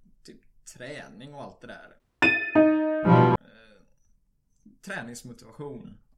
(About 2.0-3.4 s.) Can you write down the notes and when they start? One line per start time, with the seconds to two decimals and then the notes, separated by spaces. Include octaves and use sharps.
2.22 A6 D#7
2.55 D#4
3.05 B2 F3 G3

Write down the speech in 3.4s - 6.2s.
Eh, träningsmotivation.